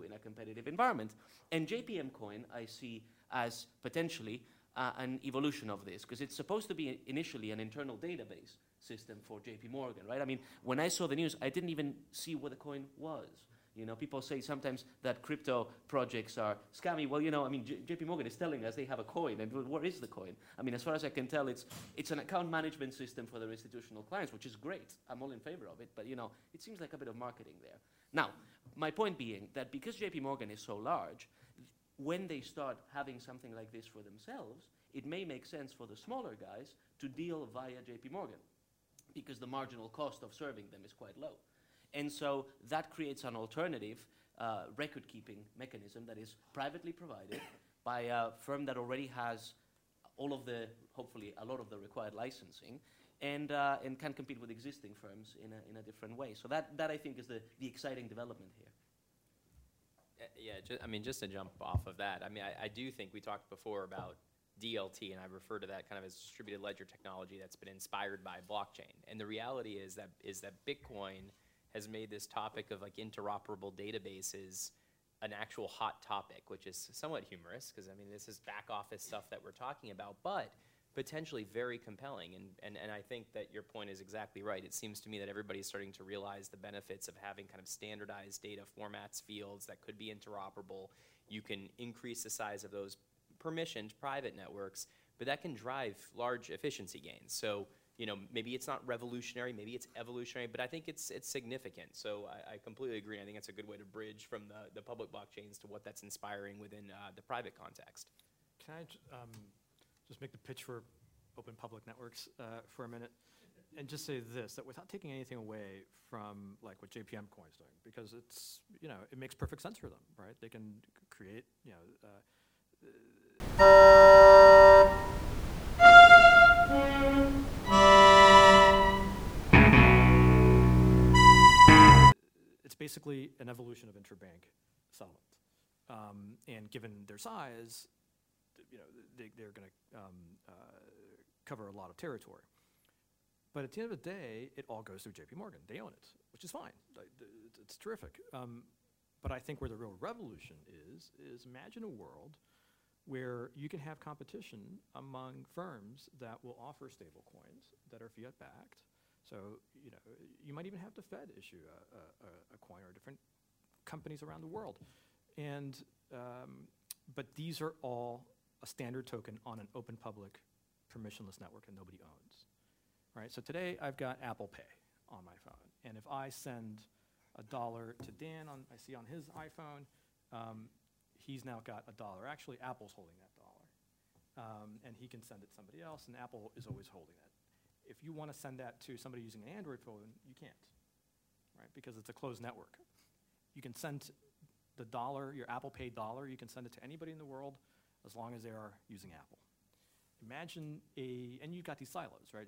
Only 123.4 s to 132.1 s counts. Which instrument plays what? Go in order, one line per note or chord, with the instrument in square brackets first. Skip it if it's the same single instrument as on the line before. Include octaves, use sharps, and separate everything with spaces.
[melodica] G3 A#5
[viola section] F5
C#4
[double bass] G3 [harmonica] D5 E5 [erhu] B5
[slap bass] C#2 A2 C#3
B1 B2
[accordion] B5
[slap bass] G#2 D#3
C2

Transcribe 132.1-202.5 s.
it's basically an evolution of interbank settlement. Um, and given their size, you know, they, they're going to um, uh, cover a lot of territory. But at the end of the day, it all goes through JP Morgan. They own it, which is fine. It's terrific. Um, But I think where the real revolution is, is imagine a world where you can have competition among firms that will offer stable coins that are fiat backed. So, you know, you might even have the Fed issue a, a- a coin or different companies around the world. And, um, but these are all a standard token on an open public permissionless network that nobody owns. Right? So today I've got Apple Pay on my phone. And if I send a dollar to Dan on, I see on his iPhone, um, he's now got a dollar. Actually, Apple's holding that dollar. Um, and he can send it to somebody else, and Apple is always holding that. If you want to send that to somebody using an Android phone, you can't, right? Because it's a closed network. You can send the dollar, your Apple Pay dollar, you can send it to anybody in the world as long as they are using Apple. Imagine a, and you've got these silos, right?